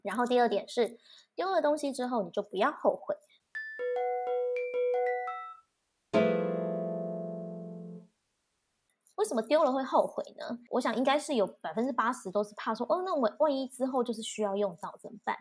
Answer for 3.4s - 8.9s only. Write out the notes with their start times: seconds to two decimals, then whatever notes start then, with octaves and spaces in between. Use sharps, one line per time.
3.55 A6
3.79 B4
3.96 F#5
4.27 B4
4.56 D7
4.74 B4
4.94 F#5
5.06 B6
5.27 E6
6.13 F3 G3 A3 E4 G#4 B4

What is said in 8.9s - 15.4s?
为什么丢了会后悔呢？我想应该是有百分之八十都是怕说，哦，那我万一之后就是需要用到怎么办？